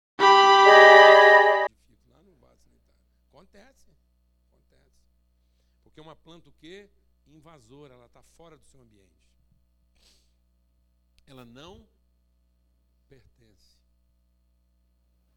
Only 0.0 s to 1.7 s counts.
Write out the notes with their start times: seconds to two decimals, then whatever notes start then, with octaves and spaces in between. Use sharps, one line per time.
0.20 G4 B5
0.64 G#4 D5 D#5